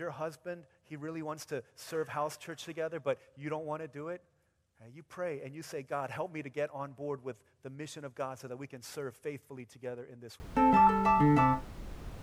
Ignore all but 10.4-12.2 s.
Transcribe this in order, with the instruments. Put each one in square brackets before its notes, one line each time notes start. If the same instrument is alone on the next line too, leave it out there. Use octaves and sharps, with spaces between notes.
[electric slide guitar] C4 [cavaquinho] A4
[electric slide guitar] G3 [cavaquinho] E5 A5 D6
[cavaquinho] A4
E5 A5 D6
[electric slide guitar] D3 [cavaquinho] A4
[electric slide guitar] C3 [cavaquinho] E5 A5 D6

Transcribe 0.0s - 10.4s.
your husband, he really wants to serve house church together, but you don't want to do it? You pray and you say, God, help me to get on board with the mission of God so that we can serve faithfully together in this